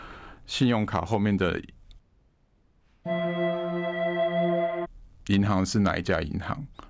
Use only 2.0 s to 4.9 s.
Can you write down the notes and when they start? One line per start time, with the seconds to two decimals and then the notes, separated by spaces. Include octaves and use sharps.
3.05 F3 E5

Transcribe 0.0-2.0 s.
信用卡后面的